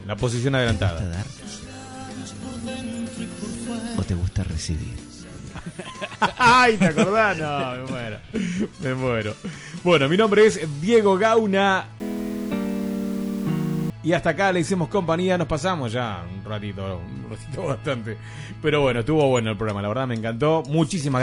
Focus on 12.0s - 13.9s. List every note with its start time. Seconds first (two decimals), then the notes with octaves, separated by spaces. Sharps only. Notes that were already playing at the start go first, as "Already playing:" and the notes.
Already playing: G#3 B3 E4
12.51 G3 A#3 D4
13.47 D#3 F#3 A#3